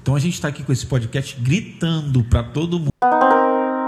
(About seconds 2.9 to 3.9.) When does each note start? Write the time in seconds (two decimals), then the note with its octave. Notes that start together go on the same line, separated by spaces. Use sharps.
3.02 B3
3.12 D#4
3.21 C4
3.31 A#4